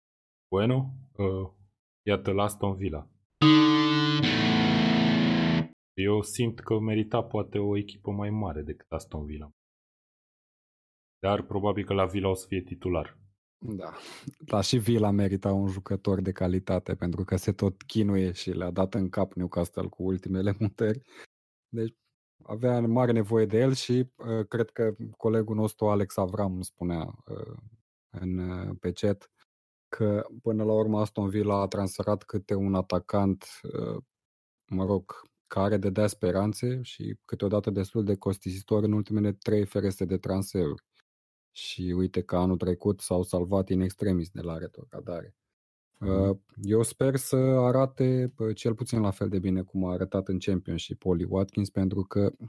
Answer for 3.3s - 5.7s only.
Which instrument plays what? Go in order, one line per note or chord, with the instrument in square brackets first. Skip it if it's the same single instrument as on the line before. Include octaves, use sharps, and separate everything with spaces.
[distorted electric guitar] D3 [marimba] D#4
[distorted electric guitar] E2 A3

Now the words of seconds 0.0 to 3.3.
Bueno, uh, iată la Aston Villa.